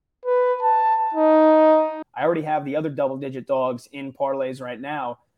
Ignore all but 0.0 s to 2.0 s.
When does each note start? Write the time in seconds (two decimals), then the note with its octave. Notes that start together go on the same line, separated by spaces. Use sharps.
0.25 B4
0.63 A5
1.14 D#4